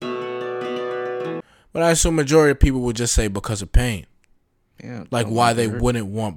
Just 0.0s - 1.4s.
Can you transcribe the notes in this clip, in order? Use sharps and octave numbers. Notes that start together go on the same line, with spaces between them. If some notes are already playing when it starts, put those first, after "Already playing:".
B2 A3 E5
F#5
D5
B2 B3 B4
D5
B4
B4
E3 A3